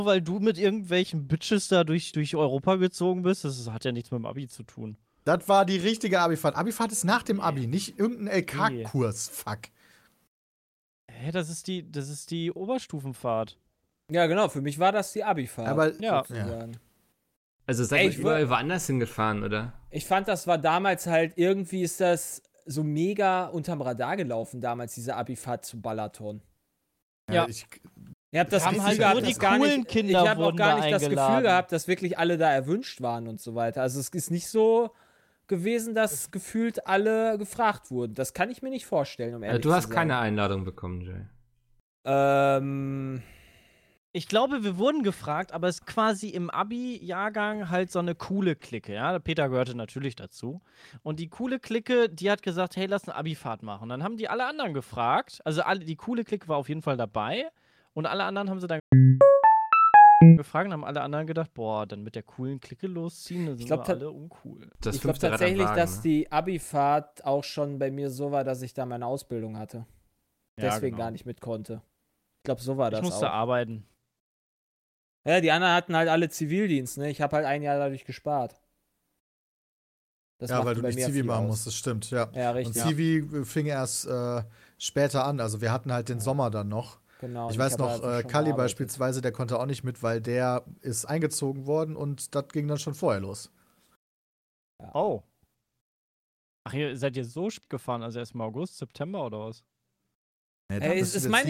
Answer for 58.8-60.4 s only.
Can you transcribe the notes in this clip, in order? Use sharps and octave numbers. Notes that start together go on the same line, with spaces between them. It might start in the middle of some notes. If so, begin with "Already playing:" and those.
C3
C#5
A5
E6
G#5
E3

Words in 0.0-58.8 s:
weil du mit irgendwelchen Bitches da durch, durch Europa gezogen bist, das hat ja nichts mit dem Abi zu tun. Das war die richtige Abifahrt. Abifahrt ist nach dem Abi, nicht irgendein LK-Kurs. Fuck. Hä, das ist die, das ist die Oberstufenfahrt. ja, genau. Für mich war das die Abifahrt. Aber Ja. Also seid ihr ich überall woanders hingefahren, oder? Ich fand, das war damals halt, irgendwie ist das so mega unterm Radar gelaufen, damals, diese Abifahrt zu Balaton. Ja. Ich, Ihr habt das Gefühl gehabt, nur die dass gar coolen nicht, Kinder ich habe auch gar da nicht das Gefühl gehabt, dass wirklich alle da erwünscht waren und so weiter. Also es ist nicht so gewesen, dass gefühlt alle gefragt wurden. Das kann ich mir nicht vorstellen, um Äh, ehrlich du zu hast sein. keine Einladung bekommen, Jay. Ähm, Ich glaube, wir wurden gefragt, aber es ist quasi im Abi-Jahrgang halt so eine coole Clique, ja. Peter gehörte natürlich dazu. Und die coole Clique, die hat gesagt, hey, lass eine Abifahrt machen. Dann haben die alle anderen gefragt, also alle, die coole Clique war auf jeden Fall dabei. Und alle anderen haben sie dann